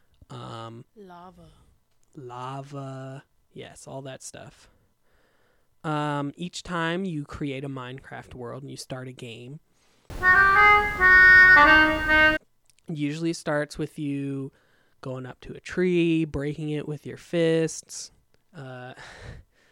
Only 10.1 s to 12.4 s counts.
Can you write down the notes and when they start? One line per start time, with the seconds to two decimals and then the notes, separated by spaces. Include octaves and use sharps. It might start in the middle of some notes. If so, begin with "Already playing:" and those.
10.23 F#4
10.35 G4
10.56 G#4
11.00 F#4
11.56 D4
11.65 D#4
12.08 D#4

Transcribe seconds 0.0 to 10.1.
Um, Lava. lava, yes, all that stuff. Um, each time you create a Minecraft world and you start a game,